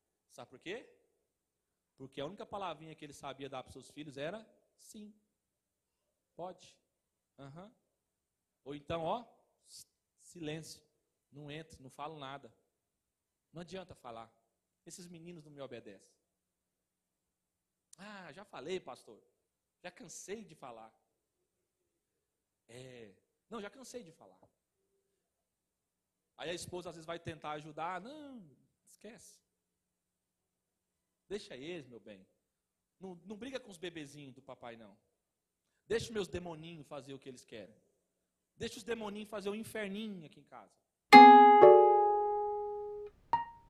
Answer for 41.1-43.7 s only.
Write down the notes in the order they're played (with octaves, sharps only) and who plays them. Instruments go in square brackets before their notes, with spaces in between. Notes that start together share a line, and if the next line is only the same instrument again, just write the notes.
[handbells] B3 C4 C7 [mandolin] G#4
[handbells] F#4 A4 D5
A#5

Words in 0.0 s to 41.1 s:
Sabe por quê? Porque a única palavrinha que ele sabia dar para seus filhos era sim. Pode. Uhum. Ou então, ó, silêncio. Não entro, não falo nada. Não adianta falar. Esses meninos não me obedecem. Ah, já falei, pastor. Já cansei de falar. É. Não, já cansei de falar. Aí a esposa às vezes vai tentar ajudar. Não, esquece. Deixa eles, meu bem. Não, não briga com os bebezinhos do papai, não. Deixa meus demoninhos fazer o que eles querem. Deixa os demoninhos fazer o inferninho aqui em casa.